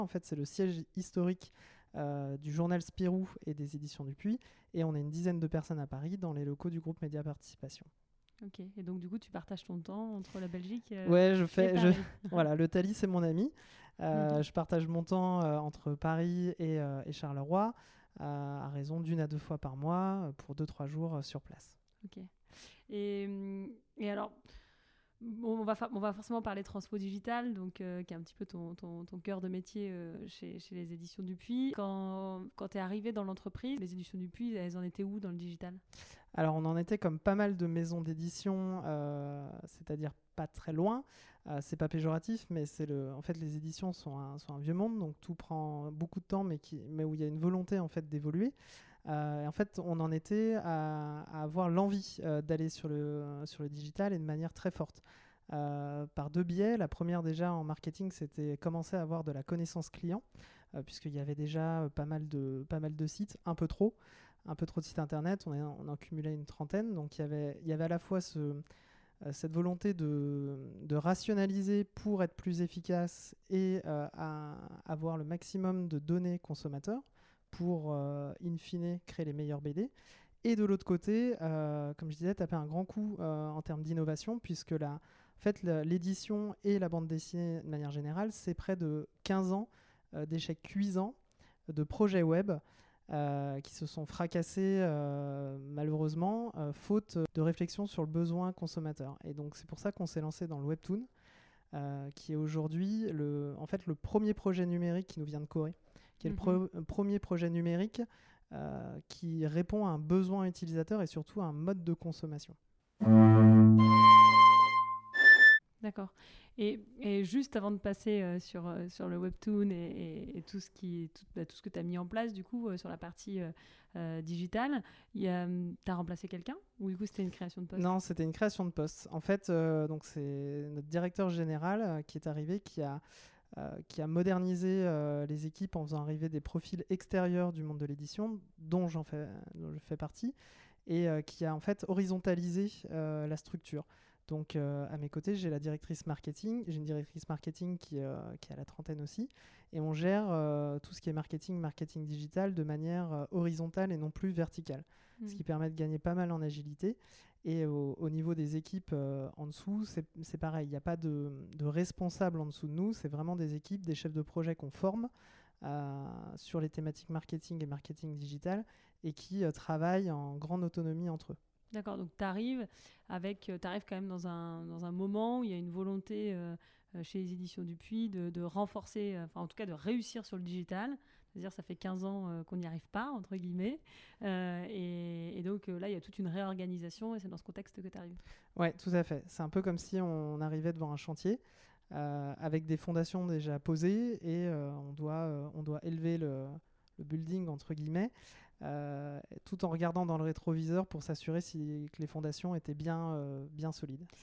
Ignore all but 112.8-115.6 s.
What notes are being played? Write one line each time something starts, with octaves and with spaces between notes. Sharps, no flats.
A2
C6
A6